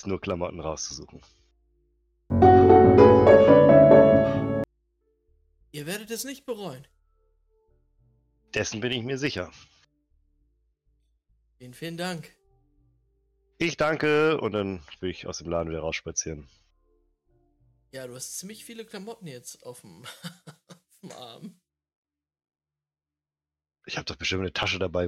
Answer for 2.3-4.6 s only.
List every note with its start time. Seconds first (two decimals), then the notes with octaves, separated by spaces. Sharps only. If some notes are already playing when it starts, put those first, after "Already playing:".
Already playing: F#1
2.41 A1 F#4
2.63 A3
2.69 F#4 A4
2.84 A1
2.98 G#4 B4
3.05 A3
3.26 G#3 A4 C#5
3.47 D3 B4 D5
3.69 D2 C#5 E5
3.91 G#3 A4 C#5
4.12 A1
4.34 A1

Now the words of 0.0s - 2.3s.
nur Klamotten rauszusuchen.